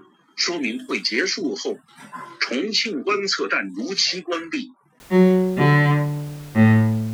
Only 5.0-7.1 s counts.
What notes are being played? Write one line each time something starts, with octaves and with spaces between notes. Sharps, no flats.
F#3
D3
A2